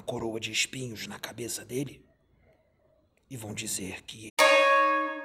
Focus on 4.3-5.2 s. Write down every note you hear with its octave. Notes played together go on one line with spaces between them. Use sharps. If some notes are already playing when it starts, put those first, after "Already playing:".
D#4 C#5